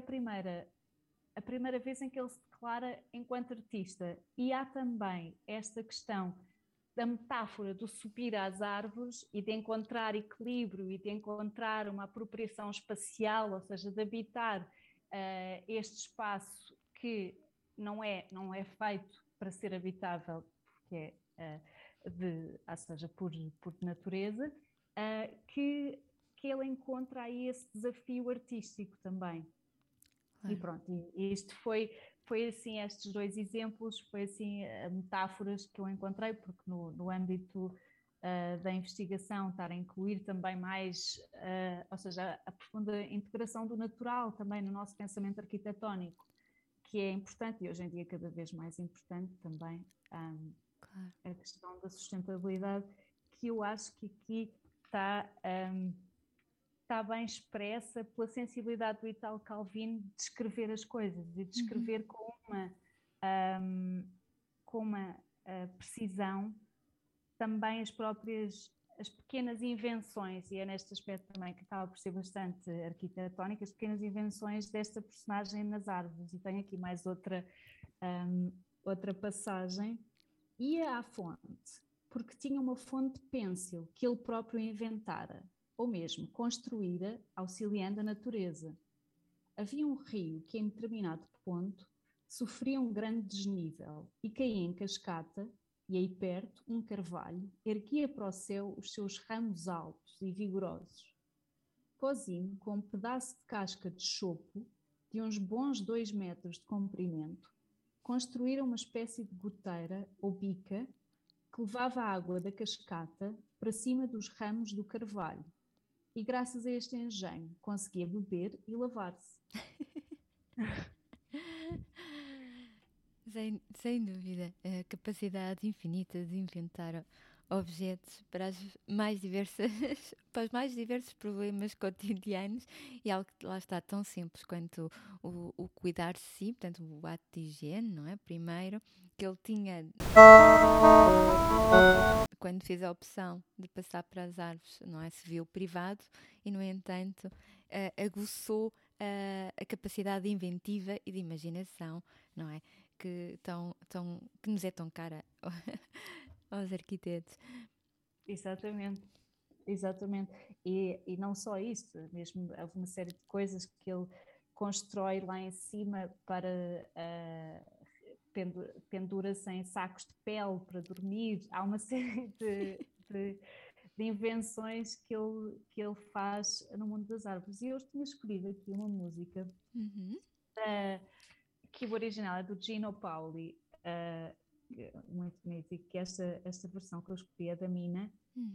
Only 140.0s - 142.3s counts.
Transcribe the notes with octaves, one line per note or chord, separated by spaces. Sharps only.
A3 E5
D#4
A3
D#4
F#3
E4
A3
F#3 F#5
A3